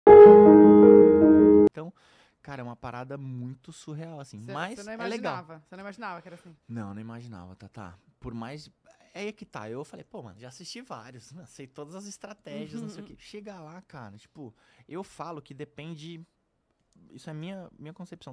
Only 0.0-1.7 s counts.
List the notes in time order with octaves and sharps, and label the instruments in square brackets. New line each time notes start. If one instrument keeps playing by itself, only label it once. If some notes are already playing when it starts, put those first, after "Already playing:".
[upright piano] G#4 [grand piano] A#4
[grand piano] G#3
D#4
G#3
A#4
G#3
D#4
G#3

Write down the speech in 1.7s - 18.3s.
Então, cara, é uma parada muito surreal, assim. Você, Mas você não é legal. imaginava, você não imaginava que era assim. Não, não imaginava, Tatá. Por mais. É aí que tá. Eu falei, pô, mano, já assisti vários, né? sei todas as estratégias, não sei o quê. Chega lá, cara, tipo, eu falo que depende. Isso é minha, minha concepção.